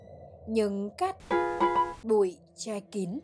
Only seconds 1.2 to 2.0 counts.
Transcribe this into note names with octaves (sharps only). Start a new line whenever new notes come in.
F4 G#4 B4
F4 G#4 B4 B5
B5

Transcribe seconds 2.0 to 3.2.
bụi che kín